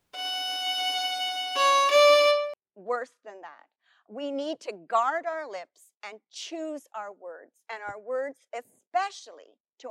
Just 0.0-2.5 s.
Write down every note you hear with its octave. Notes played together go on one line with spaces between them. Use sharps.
F#5
C#5
D5